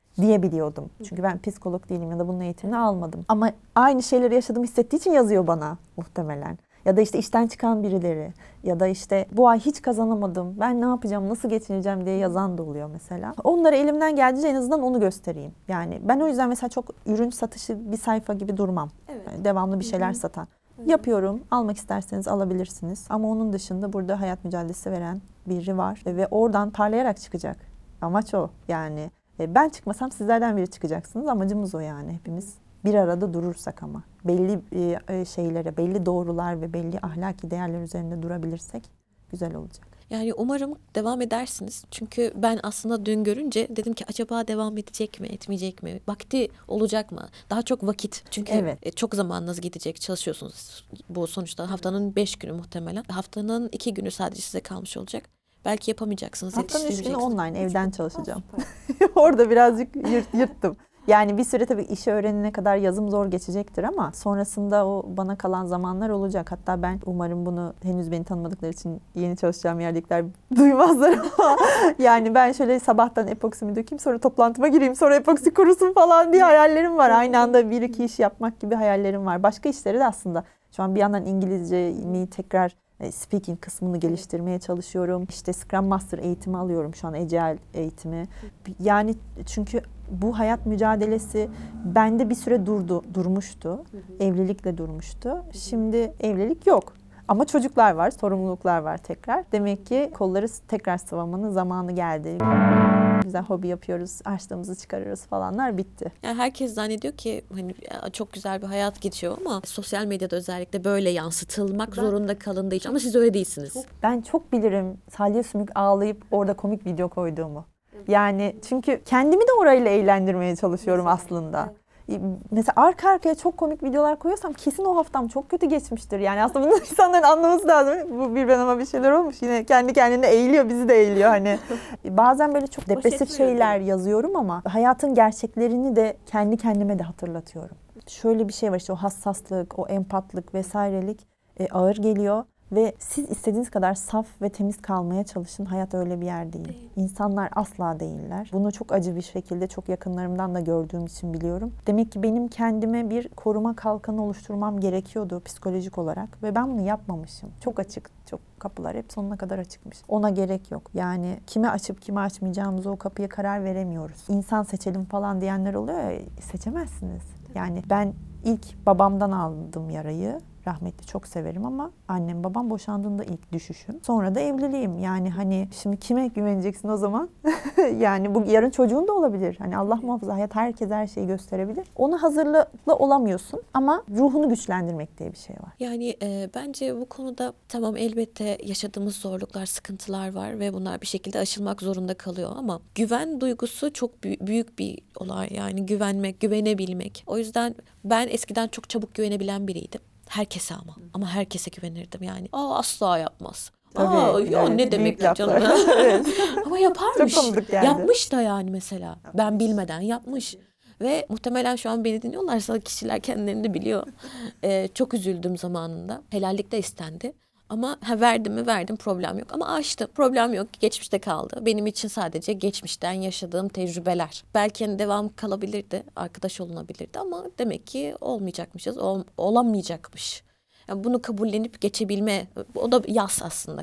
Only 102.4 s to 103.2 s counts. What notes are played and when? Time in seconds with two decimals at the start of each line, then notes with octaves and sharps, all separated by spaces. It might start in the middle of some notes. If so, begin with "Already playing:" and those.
Already playing: A2
102.51 G2
102.71 A2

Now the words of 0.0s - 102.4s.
diyebiliyordum. Çünkü ben psikolog değilim ya da bunun eğitimini almadım. Ama aynı şeyleri yaşadığımı hissettiği için yazıyor bana muhtemelen. Ya da işte işten çıkan birileri ya da işte bu ay hiç kazanamadım ben ne yapacağım nasıl geçineceğim diye yazan da oluyor mesela. Onlara elimden geldiğince en azından onu göstereyim. Yani ben o yüzden mesela çok ürün satışı bir sayfa gibi durmam. Evet. Yani devamlı bir şeyler satan. Yapıyorum. Almak isterseniz alabilirsiniz. Ama onun dışında burada hayat mücadelesi veren biri var ve oradan parlayarak çıkacak. Amaç o. Yani e, ben çıkmasam sizlerden biri çıkacaksınız. Amacımız o yani hepimiz bir arada durursak ama belli e, e, şeylere, belli doğrular ve belli ahlaki değerler üzerinde durabilirsek güzel olacak. Yani umarım devam edersiniz. Çünkü ben aslında dün görünce dedim ki acaba devam edecek mi, etmeyecek mi? Vakti olacak mı? Daha çok vakit. Çünkü Evet. e, çok zamanınız gidecek. Çalışıyorsunuz. Bu sonuçta haftanın beş günü muhtemelen. Haftanın iki günü sadece size kalmış olacak. Belki yapamayacaksınız, Haftanın üç günü online evden çalışacağım. Orada birazcık yırt, yırttım. Yani bir süre tabii işi öğrenene kadar yazım zor geçecektir ama sonrasında o bana kalan zamanlar olacak. Hatta ben umarım bunu henüz beni tanımadıkları için yeni çalışacağım yerdekiler duymazlar ama yani ben şöyle sabahtan epoksimi dökeyim sonra toplantıma gireyim sonra epoksi kurusun falan diye hayallerim var. Aynı anda bir iki iş yapmak gibi hayallerim var. Başka işleri de aslında şu an bir yandan İngilizcemi tekrar speaking kısmını geliştirmeye çalışıyorum. İşte Scrum Master eğitimi alıyorum şu an Agile eğitimi. Yani çünkü bu hayat mücadelesi bende bir süre durdu, durmuştu. Evlilikle durmuştu. Şimdi evlilik yok. Ama çocuklar var, sorumluluklar var tekrar. Demek ki kolları tekrar sıvamanın zamanı geldi.